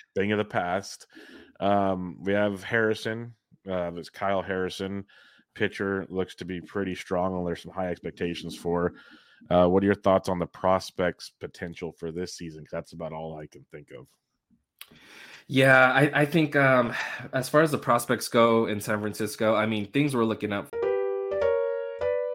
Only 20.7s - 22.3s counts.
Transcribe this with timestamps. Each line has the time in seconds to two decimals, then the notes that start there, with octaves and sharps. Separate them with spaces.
20.73 A#4
20.82 G4 B4
21.31 D5
21.41 A#4 C#5
22.01 B4 D5